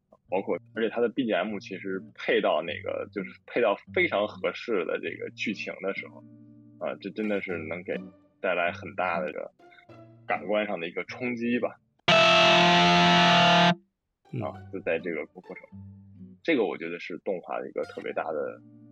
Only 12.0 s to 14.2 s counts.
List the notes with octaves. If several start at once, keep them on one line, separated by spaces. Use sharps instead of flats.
F3 E5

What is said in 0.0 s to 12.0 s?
包括，而且它的 BGM 其实配到那个，就是配到非常合适的这个剧情的时候，啊，这真的是能给带来很大的这个感官上的一个冲击吧，